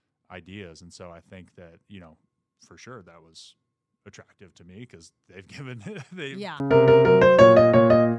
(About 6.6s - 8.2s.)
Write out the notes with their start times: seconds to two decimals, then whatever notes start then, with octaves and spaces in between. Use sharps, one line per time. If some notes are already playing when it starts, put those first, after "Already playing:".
Already playing: C#3
6.70 C3 A#4
6.88 A#4
7.04 F#3 A#4
7.21 C5
7.39 A#2 C#5
7.56 D#5
7.73 A#2 C#5
7.90 D#5